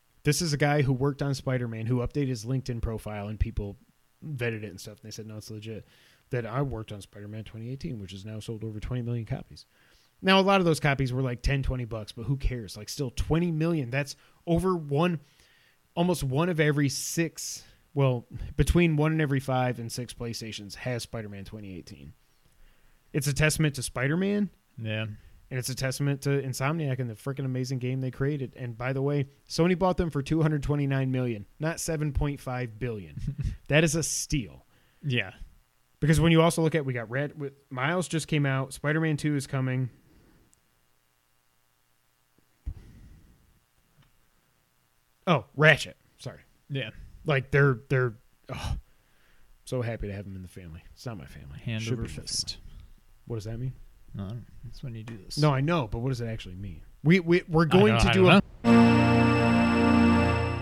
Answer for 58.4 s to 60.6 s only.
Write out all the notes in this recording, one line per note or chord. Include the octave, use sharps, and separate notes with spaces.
F2 A#2 A#3 D4 E7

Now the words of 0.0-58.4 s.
This is a guy who worked on Spider Man who updated his LinkedIn profile and people vetted it and stuff. And they said, no, it's legit. That I worked on Spider Man 2018, which has now sold over 20 million copies. Now, a lot of those copies were like 10, 20 bucks, but who cares? Like, still 20 million. That's over one, almost one of every six, well, between one and every five and six PlayStations has Spider Man 2018. It's a testament to Spider Man Yeah. and it's a testament to Insomniac and the freaking amazing game they created. And by the way, Sony bought them for 229 million, not 7.5 billion. that is a steal. Yeah. Because when you also look at, we got Red. with- Miles just came out. Spider Man Two is coming. Oh, Ratchet. Sorry. Yeah. Like they're they're. Oh, so happy to have them in the family. It's not my family. Hand Should over fist. What does that mean? No, that's when you do this. No, I know, but what does it actually mean? We we we're going to do a know.